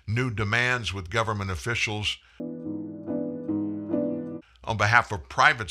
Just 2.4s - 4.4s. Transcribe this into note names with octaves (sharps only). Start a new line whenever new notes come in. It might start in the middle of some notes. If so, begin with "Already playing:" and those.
Already playing: E3 B3 D4
G#2
E3 B3 D4
G#2
E3 B3 D4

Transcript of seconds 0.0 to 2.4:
new demands with government officials